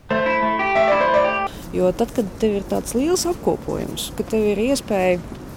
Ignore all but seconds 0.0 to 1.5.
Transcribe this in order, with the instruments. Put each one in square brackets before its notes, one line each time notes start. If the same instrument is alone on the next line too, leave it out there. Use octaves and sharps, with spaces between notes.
[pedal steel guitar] A3 [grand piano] C5
[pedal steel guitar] E4
A3
G4
[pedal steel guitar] A3 [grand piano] E5
[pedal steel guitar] E4 [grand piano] D5
[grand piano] C5
[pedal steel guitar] A3
[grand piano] D5
[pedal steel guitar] G4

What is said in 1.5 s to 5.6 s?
Jo tad, kad tev ir tāds liels apkopojums, kad tev ir iespēja